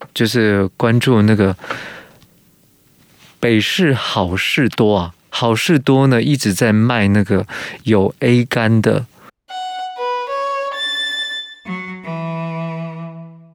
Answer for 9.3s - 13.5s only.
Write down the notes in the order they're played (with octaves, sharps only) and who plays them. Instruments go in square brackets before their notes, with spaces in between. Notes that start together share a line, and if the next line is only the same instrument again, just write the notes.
[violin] F#5
B4
C#5
A6
[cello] F#3
E3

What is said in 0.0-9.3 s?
就是关注那个北市好市多啊，好市多呢一直在卖那个 有 A 肝的